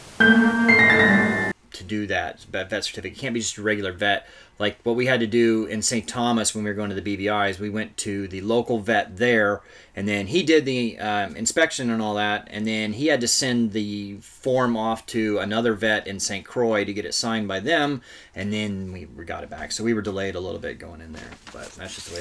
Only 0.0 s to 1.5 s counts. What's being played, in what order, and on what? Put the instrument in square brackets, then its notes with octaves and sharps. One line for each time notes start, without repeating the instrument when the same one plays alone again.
[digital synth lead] A3 [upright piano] G6
[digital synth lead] A#3
A3
A#3
A#3
[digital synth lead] A3 [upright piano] C7
[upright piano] A#6
[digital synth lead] A3 [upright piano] A6
[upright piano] A#6
[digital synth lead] G3
A3